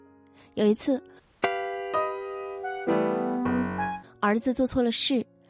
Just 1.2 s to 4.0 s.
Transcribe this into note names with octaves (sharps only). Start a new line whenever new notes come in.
G4 B4 F5
D#5 B5 D#6
F#5
E3 G3 A3 B3
F#1
G#5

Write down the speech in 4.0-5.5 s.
儿子做错了事，